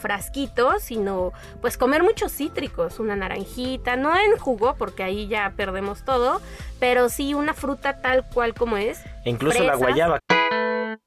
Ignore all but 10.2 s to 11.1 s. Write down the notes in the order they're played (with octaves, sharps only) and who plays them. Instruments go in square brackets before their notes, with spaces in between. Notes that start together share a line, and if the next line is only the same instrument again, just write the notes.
[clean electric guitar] E4 G#4 [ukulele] B4
[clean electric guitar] A3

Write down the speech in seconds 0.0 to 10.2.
frasquito, sino pues comer muchos cítricos, una naranjita, no en jugo porque ahí ya perdemos todo, pero sí una fruta tal cual como es. E incluso la guayaba,